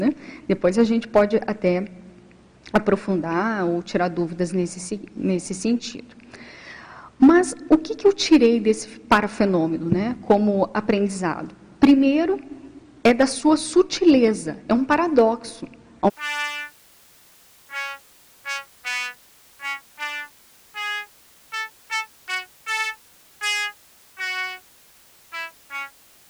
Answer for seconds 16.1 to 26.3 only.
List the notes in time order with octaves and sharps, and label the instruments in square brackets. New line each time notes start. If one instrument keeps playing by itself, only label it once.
[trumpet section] D4
C#4
C#4
B3
C#4
D4
G#4
A4
A4
F#4
A4
G#4
F#4
E4
C#4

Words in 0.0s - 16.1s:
né? Depois a gente pode até aprofundar ou tirar dúvidas nesse, nesse sentido. Mas o que, que eu tirei desse parafenômeno, né, como aprendizado? Primeiro, é da sua sutileza, é um paradoxo. Ao